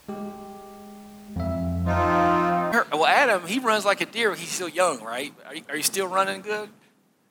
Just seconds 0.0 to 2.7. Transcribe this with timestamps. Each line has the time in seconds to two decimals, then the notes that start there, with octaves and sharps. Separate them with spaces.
0.09 G#3 G4
1.36 F2 E5
1.86 F3 C4 D#4 F4 A5